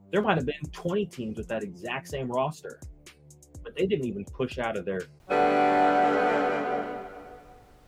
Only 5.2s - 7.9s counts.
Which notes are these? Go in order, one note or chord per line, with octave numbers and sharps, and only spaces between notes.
D3 F#3 G3 A3 B3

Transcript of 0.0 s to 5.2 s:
there might have been 20 teams with that exact same roster, but they didn't even push out of their